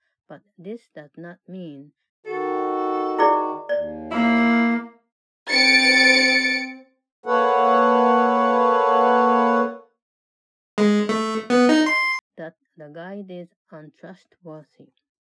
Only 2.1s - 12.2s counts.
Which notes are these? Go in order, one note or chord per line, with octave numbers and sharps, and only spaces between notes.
D#3 F#4 A4
E4 G#4 D5
D#2 D5
A#3 E4
C4 A6 C#7 D7
A#3 A4 B4 C#5 F#5
G#3
A3
B3
D#4
C6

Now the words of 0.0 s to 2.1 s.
but this does not mean